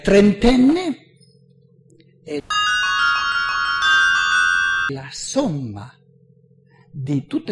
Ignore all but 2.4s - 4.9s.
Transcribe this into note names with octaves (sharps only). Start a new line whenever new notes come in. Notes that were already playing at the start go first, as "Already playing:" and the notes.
D#6 G#6
F#6
C#6
F6
C#6
F6
C#6
F6
D#6 G6
F#6
D6
F#6